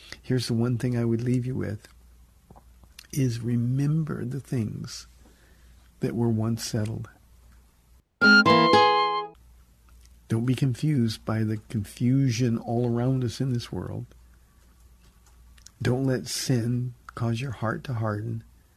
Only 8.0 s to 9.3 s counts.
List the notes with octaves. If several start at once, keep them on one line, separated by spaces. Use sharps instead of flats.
G#3 C4 F6
E3 A#3 C6
G#4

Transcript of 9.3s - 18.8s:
Don't be confused by the confusion all around us in this world. Don't let sin cause your heart to harden